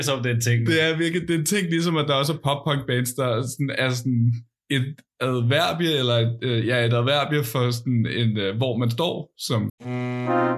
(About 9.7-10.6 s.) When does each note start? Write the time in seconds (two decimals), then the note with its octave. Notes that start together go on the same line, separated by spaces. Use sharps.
9.83 B2
10.25 C4 D#4 F4